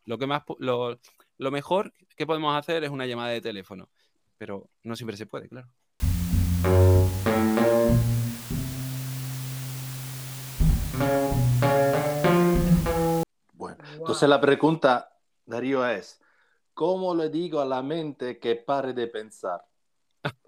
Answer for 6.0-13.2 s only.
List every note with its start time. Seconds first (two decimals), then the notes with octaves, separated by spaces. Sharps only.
6.02 F2
6.33 F2
6.64 F#2
6.95 G2
7.26 A2
7.57 A#2
7.89 A#2
8.51 C3
10.60 D#3
10.69 D3
10.93 C3
11.00 C#3
11.31 B2
11.62 C#3
11.93 D3
12.24 F3
12.55 F3
12.66 E3
12.76 D#3
12.86 E3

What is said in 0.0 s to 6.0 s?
Lo, que más, lo, lo mejor que podemos hacer es una llamada de teléfono, pero no siempre se puede, claro.